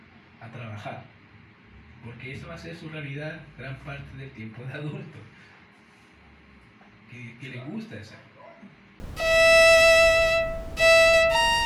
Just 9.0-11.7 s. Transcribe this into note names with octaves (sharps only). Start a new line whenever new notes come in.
E5
E5
A#5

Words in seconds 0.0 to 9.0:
a trabajar. Porque eso va a ser su realidad gran parte del tiempo de adulto. Que, que le gusta esa.